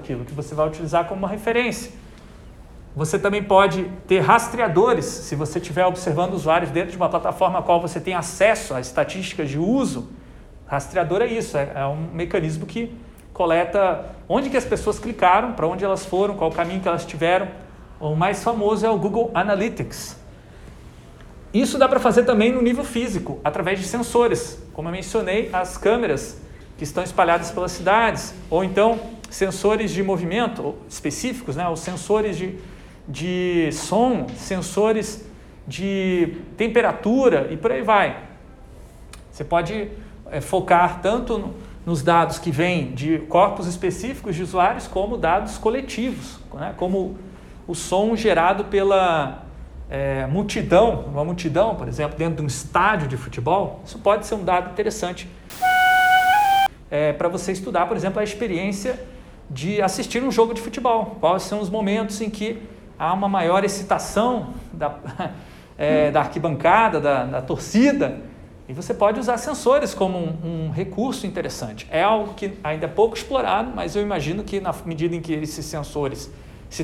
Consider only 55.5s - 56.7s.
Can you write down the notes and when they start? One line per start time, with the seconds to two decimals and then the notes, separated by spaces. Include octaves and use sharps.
55.62 F#5
56.33 G#5
56.44 G5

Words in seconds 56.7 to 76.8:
é, para você estudar, por exemplo, a experiência de assistir um jogo de futebol. Quais são os momentos em que há uma maior excitação da, é, da arquibancada, da, da torcida e você pode usar sensores como um, um, recurso interessante. É algo que ainda é pouco explorado, mas eu imagino que na medida em que esses sensores se